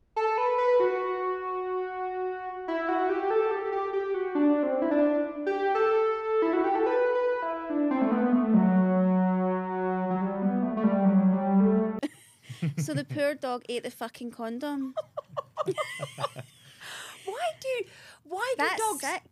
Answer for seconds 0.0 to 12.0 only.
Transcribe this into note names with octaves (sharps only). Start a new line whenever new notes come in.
A4
B4
B4
F#4
E4
F#4
G4
A4
G4
G4
G4
F#4
D4
C4
E4
D4
G4
A4
E4
F#4
G4
A4
B4
B4
E4
D4
C4
A3
B3
A3
F#3
F#3
G3
B3
A3
A3
G3
F#3
G3
A3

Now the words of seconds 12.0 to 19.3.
it. so the poor dog ate the fucking condom. Why do why do That's dogs sick.